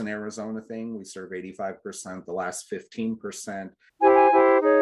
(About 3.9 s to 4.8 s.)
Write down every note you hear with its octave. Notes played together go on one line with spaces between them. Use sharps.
E4 G4 C5 G#5
G#5
E4 G4 C5
D#4 G#4 C#5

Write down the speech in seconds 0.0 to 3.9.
an Arizona thing. We serve 85%. The last 15%